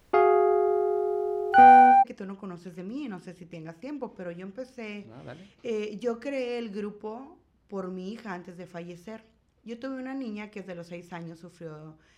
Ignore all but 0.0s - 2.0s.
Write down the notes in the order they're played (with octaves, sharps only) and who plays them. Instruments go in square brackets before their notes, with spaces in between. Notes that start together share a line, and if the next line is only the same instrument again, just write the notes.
[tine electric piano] F#4 G#4 F5
[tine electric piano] B3 F#6 [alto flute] G5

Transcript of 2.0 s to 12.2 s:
que tú no conoces de mí, no sé si tengas tiempo, pero yo empecé, ah, eh, yo creé el grupo por mi hija antes de fallecer. Yo tuve una niña que desde los seis años sufrió